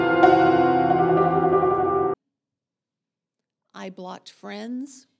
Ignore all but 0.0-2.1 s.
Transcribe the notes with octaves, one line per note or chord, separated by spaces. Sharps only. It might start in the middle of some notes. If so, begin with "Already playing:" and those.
Already playing: F2 C3 E3 F4 F#4
F#4
F#4
G4
F#4
G4
F#4
G4
F#4
G4
F#4
G4
F#4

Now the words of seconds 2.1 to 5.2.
I blocked friends.